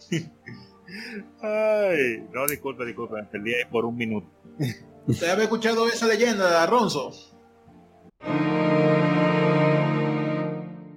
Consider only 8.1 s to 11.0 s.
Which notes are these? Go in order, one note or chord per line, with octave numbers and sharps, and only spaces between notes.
D3 F3 A3 D#4 A#4